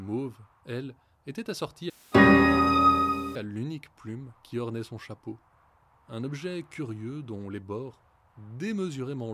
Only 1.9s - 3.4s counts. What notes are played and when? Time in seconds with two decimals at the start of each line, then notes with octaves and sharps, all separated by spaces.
2.14 E1 G3 C#4 G4 B4 D#6 A#6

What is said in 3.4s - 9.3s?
à l'unique plume qui ornait son chapeau, un objet curieux dont les bords, démesurément